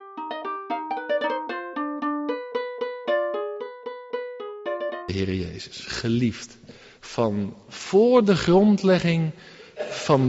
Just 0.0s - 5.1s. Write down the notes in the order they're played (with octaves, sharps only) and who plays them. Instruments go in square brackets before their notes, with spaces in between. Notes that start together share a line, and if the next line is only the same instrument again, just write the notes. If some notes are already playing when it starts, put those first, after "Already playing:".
Already playing: [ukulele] G4
D#4
D#5
G4
D#4 F5
G5
B4
D5
D#4 D5
C5
F4 C5
D4
D4
B4
B4
B4
F4 D5
G#4
B4
B4
B4
G#4
F4 D5
D5
F4 D#5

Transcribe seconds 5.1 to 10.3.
Heer Jezus. Geliefd van voor de grondlegging van